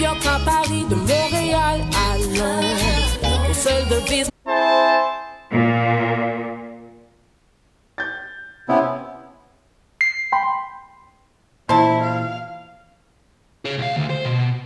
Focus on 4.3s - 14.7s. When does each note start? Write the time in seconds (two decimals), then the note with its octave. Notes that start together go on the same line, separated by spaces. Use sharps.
4.47 C4 E4 G#4 C5 A5
5.51 A#2
7.98 G6 A6
8.69 C3 B3 C#4 E4
10.01 C7
10.32 G5 B5 C6
11.69 A#2 E3 E4 C5 A5
12.04 F5
13.65 G#4 C#5
13.78 C2 F5
13.97 D2
14.10 C5
14.25 B2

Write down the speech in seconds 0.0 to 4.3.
York à Paris, de Montréal à Londres. Au seul devise